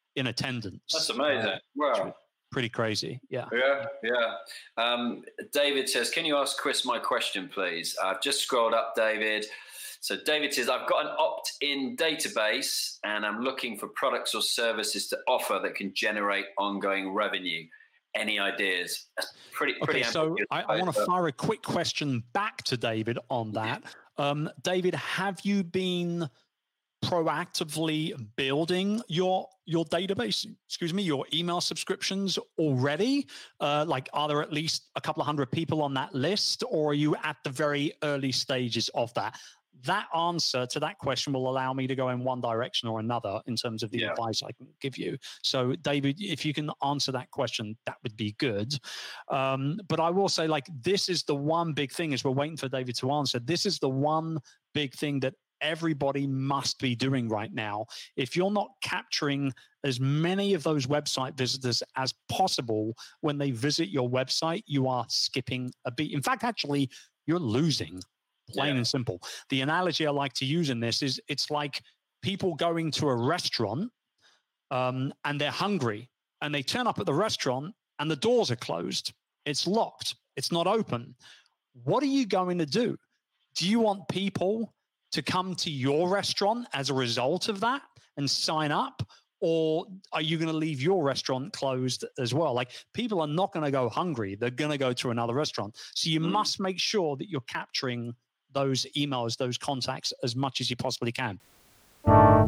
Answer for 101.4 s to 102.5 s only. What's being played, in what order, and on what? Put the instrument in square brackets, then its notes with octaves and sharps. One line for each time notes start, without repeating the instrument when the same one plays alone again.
[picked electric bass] G1 A2 [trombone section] D#3 A3 D4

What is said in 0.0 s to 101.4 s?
in attendance. That's amazing! Uh, wow. Pretty crazy, yeah. Yeah, yeah. Um, David says, "Can you ask Chris my question, please?" I've just scrolled up, David. So David says, I've got an opt in database and I'm looking for products or services to offer that can generate ongoing revenue. Any ideas? That's pretty, pretty okay, so I, I want to fire a quick question back to David on that. Um, David, have you been proactively building your your database excuse me your email subscriptions already uh, like are there at least a couple of hundred people on that list or are you at the very early stages of that that answer to that question will allow me to go in one direction or another in terms of the yeah. advice I can give you. So, David, if you can answer that question, that would be good. Um, but I will say, like, this is the one big thing as we're waiting for David to answer. This is the one big thing that everybody must be doing right now. If you're not capturing as many of those website visitors as possible when they visit your website, you are skipping a beat. In fact, actually, you're losing plain yeah. and simple. The analogy I like to use in this is it's like people going to a restaurant um, and they're hungry and they turn up at the restaurant and the doors are closed. It's locked. It's not open. What are you going to do? Do you want people to come to your restaurant as a result of that and sign up? Or are you going to leave your restaurant closed as well? Like people are not going to go hungry. They're going to go to another restaurant. So you mm. must make sure that you're capturing those emails, those contacts as much as you possibly can.